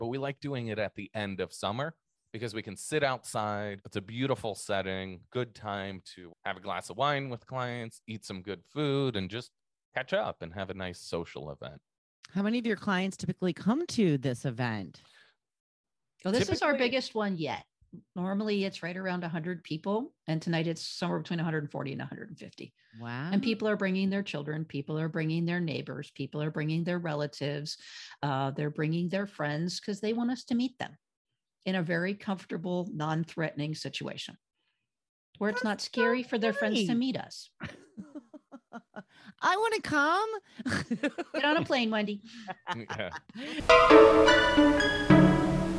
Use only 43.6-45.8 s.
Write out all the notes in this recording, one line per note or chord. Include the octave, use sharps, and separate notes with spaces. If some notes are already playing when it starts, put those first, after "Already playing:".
B4 E5 C6 D6 D#6 F6
D#4 E4 A4 C#5 D5
D5 B5 F#6 A6
D4
G#4 G#6
D3 F#3 D#4 E4